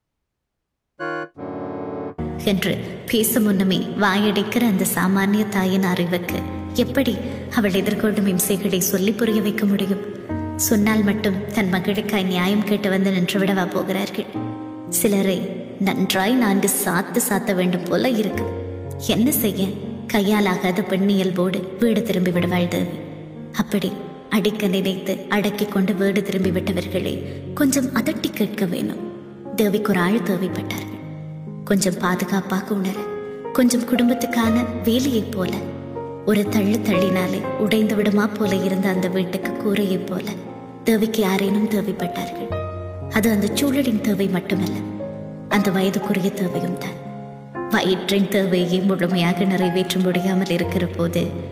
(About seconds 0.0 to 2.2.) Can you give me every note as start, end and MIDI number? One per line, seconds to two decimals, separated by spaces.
1.00 1.23 51
1.00 1.23 65
1.00 1.23 73
1.00 1.23 90
1.37 2.10 42
1.37 2.10 45
1.37 2.10 50